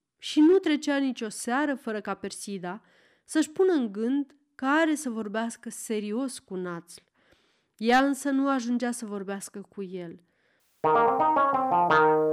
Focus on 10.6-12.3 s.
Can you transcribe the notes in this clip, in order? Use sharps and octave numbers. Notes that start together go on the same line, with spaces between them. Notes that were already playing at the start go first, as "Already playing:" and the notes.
D#3
A#3
C4
D#4
C#4
C4
F3
D#3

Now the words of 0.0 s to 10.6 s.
și nu trecea nicio seară fără ca Persida să-și pună în gând că are să vorbească serios cu Națl. Ea însă nu ajungea să vorbească cu el.